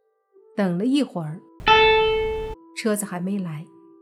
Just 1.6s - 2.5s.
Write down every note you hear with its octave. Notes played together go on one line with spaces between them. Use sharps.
A4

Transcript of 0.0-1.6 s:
等了一会儿，